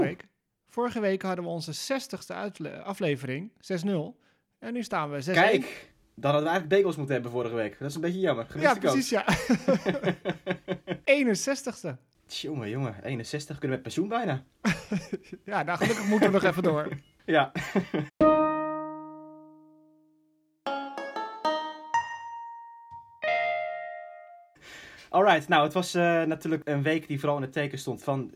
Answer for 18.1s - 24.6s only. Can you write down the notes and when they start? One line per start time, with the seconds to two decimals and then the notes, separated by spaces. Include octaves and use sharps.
18.21 D#4 D#5
20.66 C#4
20.98 C#5
21.16 A4
21.45 D#4
21.94 A#5
23.24 D#5 F5